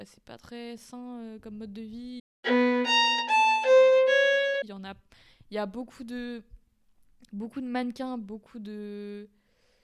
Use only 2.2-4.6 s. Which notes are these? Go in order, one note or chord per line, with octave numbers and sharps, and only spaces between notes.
B3
A#5
A5
C5
C#5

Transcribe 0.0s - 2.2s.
c'est pas très sain euh, comme mode de vie.